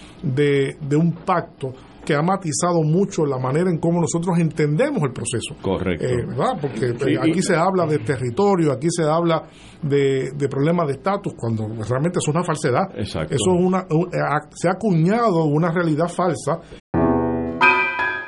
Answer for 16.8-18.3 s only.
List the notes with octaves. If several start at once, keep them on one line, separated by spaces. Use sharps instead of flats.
E2 C3
B5 D#6 G6 D7 D#7
G#6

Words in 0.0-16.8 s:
de, de un pacto que ha matizado mucho la manera en cómo nosotros entendemos el proceso. Correcto. Eh, ¿Verdad? Porque aquí se habla de territorio, aquí se habla de, de problemas de estatus, cuando realmente es una falsedad. Exacto. Eso es una, eh, se ha acuñado una realidad falsa